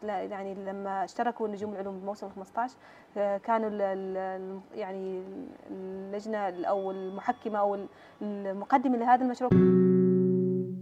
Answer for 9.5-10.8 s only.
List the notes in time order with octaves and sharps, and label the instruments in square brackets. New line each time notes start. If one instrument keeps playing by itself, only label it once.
[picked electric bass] C3 F#3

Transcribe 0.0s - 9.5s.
يعني لما اشتركوا نجوم العلوم بموسم 15 آه، كانوا ال- يعني اللجنة أو المحكمة أو المقدمة لهذا المشروع